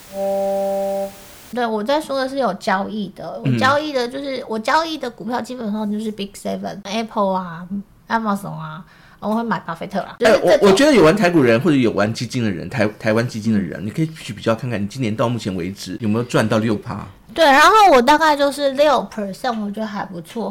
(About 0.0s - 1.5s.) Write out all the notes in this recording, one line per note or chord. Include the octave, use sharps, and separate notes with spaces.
G3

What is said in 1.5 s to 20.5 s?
对，我在说的是有交易的，我交易的就是我交易的股票基本上就是 Big Seven、Apple 啊、Amazon 啊，我会买巴菲特啊。哎，我我觉得有玩台股人或者有玩基金的人，台台湾基金的人，你可以去比较看看，你今年到目前为止有没有赚到六趴。对，然后我大概就是六 percent，我觉得还不错。